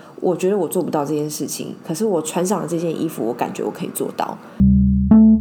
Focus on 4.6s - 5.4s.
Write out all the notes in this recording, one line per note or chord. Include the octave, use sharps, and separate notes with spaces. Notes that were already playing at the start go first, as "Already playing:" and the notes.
Already playing: D2 C3 G3
A3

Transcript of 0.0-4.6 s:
我觉得我做不到这件事情，可是我穿上了这件衣服，我感觉我可以做到。